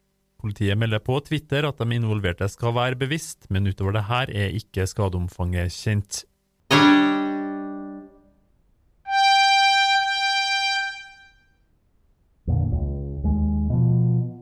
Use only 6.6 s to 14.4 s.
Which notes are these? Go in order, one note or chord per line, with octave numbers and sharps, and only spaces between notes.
G3 D4 C#5 D#5
G5
G5
E2 A#2 D3
C#2
D#2 G#3
B2 F3